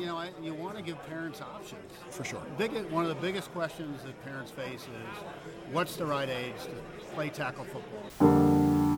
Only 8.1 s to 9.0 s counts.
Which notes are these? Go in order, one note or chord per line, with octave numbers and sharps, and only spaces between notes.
F2 D3 G3 A#3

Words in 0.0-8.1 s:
You know, I, you want to give parents options. For sure. Big, one of the biggest questions that parents face is, what's the right age to play tackle football?